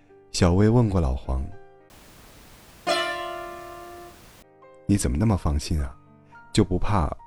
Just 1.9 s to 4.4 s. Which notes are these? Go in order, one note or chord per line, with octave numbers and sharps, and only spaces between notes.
F4 D5 E5